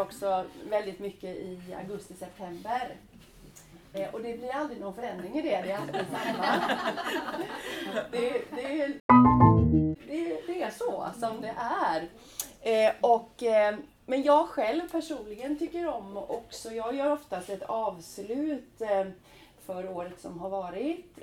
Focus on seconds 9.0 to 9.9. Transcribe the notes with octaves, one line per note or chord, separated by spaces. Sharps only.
B2 B5 D#6
B1 A5 C6
A2 E3 A5 C6
D#2
D#3